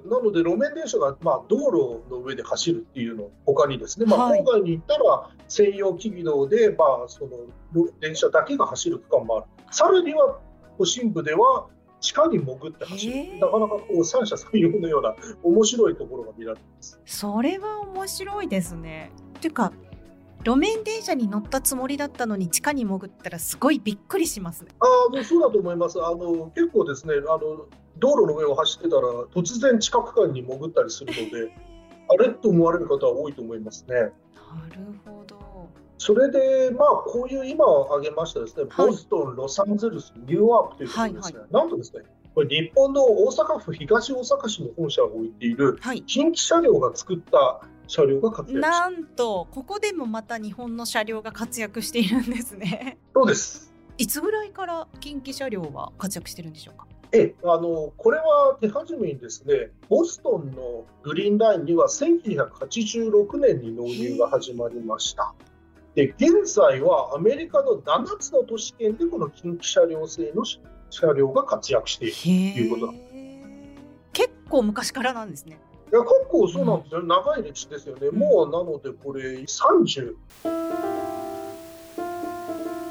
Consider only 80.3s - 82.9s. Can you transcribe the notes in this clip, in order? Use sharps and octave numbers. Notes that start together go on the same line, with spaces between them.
E4
F4
G4
E4
F4
F4
E4
E4
F4